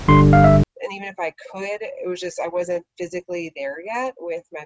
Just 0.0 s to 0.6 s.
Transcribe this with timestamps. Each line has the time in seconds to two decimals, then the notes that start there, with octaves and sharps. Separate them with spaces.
0.08 G1 G2 D3 G3 C6
0.33 F5
0.44 E5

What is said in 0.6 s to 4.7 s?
and even if I could, it was just I wasn't physically there yet with my